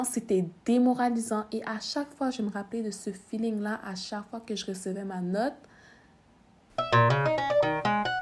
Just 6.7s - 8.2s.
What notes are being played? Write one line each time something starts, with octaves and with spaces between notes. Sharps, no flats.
E5
A#2
C#3
D#4
C#4
D5
D#3
G#3
F#5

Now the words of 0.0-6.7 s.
C'était démoralisant. Et à chaque fois, je me rappelais de ce feeling-là. À chaque fois que je recevais ma note,